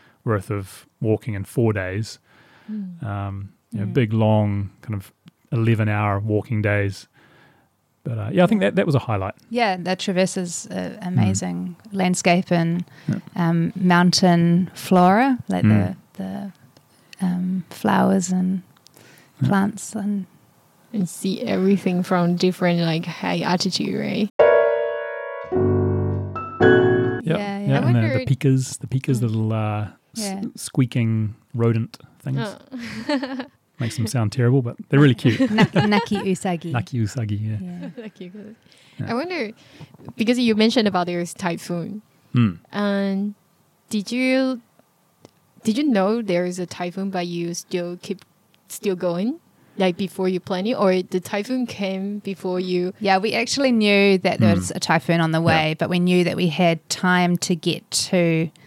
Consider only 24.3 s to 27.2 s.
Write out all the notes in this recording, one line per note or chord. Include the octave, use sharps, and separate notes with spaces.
A#4 B4 C#5 D5 E5 F6
G1 F#4
E6
A1 B2 F#4 A4 F#6 G#6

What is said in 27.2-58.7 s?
Yep. Yeah, yeah. yeah. I and the, the wondered- pikas, the pikas, the little uh, Yeah. s- squeaking rodent things. Oh. Makes them sound terrible, but they're really cute. naki, naki usagi. Naki usagi, yeah. Yeah. Yeah. I wonder because you mentioned about there's typhoon. Mm. And did you did you know there is a typhoon, but you still keep still going, like before you plan it, or the typhoon came before you? Yeah, we actually knew that there was a typhoon on the way, Yeah. but we knew that we had time to get to